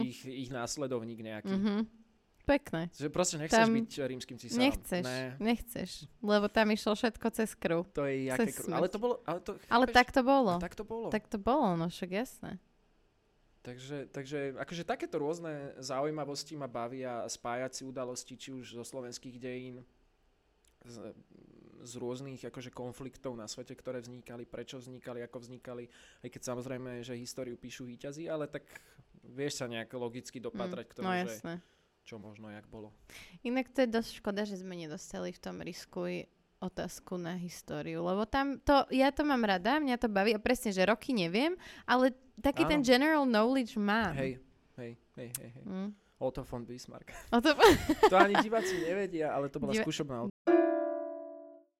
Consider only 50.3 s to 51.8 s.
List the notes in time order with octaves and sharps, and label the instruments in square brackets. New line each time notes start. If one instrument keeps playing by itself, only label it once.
[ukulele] D4 E4 F4 D5